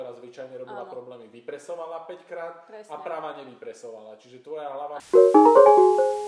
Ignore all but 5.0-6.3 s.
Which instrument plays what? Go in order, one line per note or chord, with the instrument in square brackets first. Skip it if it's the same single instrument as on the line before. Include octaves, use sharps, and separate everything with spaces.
[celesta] F#4 A#4 C#5
D#4 G#4 G#5
A#4 A#5
G#4 C5 C#5 C6
G#4 G#5
F#4
C5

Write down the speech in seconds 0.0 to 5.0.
ktorá zvyčajne robila Áno. problémy, vypresovala 5 krát Presne. a práva nevypresovala. Čiže tvoja hlava